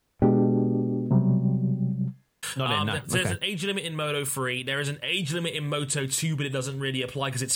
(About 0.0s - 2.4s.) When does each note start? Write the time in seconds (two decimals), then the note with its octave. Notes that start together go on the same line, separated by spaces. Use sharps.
0.22 B2 G#3 D4 G4
1.11 C3 F#3 G3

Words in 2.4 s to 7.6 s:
Not um, in, no. There's okay. an age limit in Moto 3. There is an age limit in Moto 2, but it doesn't really apply because it's